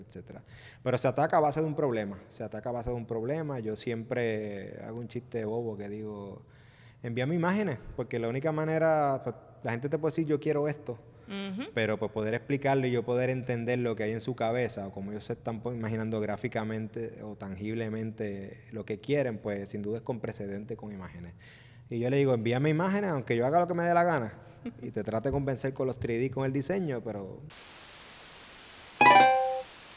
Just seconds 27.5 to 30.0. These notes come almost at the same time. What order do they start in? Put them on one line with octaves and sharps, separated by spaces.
G#5 B5 D5 G5 C5